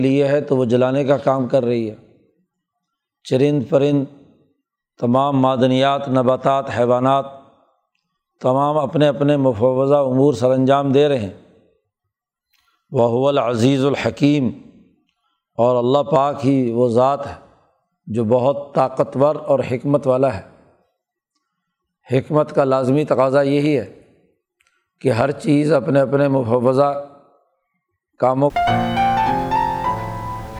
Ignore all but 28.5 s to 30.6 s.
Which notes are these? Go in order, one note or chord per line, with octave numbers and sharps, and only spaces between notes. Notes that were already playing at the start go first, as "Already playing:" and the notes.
F5
A#2 F3 F#5
G5
A5
C3 F3 G#5
A5
A#5
A2 F3 B5
A2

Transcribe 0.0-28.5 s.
لیے ہے تو وہ جلانے کا کام کر رہی ہے۔ چرند پرند تمام معدنیات، نباتات، حیوانات تمام اپنے اپنے مفوضہ امور سر انجام دے رہے ہیں۔ وہ العزیز الحکیم، اور اللہ پاک ہی وہ ذات ہے جو بہت طاقتور اور حکمت والا ہے۔ حکمت کا لازمی تقاضا یہی ہے کہ ہر چیز اپنے اپنے مفوضہ کاموں